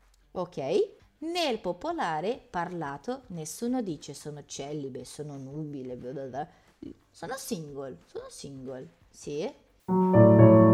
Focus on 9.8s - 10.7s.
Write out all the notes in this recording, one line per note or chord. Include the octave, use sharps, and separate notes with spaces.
F#3
A2 D5
A2 C#5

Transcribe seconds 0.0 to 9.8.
Ok? Nel popolare parlato nessuno dice sono celibe, sono nubile, bla bla bla. sono single, sono single. Sì?